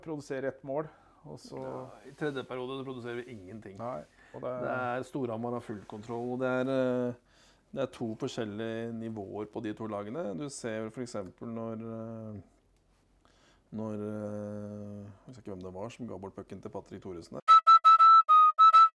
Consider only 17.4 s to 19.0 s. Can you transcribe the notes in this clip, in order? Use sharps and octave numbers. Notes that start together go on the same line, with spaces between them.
E6
E6
E6
E6
D#6
E6
E6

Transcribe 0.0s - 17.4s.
Vi produserer ett mål, og så I tredje periode produserer vi ingenting. Nei. Og det, Det er Storhamar har full kontroll. Det er, Uh, det er to forskjellige nivåer på de to lagene. Du ser f.eks. når eh, når eh, Jeg husker ikke hvem det var som ga bort pucken til Patrick Thoresen